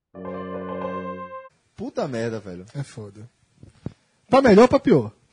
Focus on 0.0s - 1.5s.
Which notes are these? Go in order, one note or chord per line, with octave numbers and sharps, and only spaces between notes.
F#2 D5
C5
D5
B4
C5
C5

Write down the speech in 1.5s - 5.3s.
Puta merda, velho. É foda. Pra melhor ou pra pior?